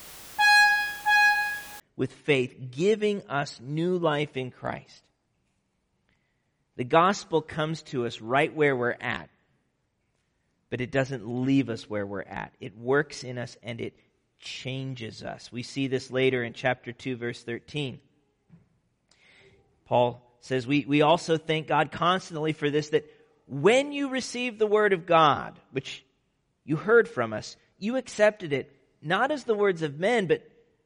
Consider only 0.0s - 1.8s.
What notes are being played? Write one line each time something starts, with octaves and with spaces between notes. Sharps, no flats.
G#5
G#5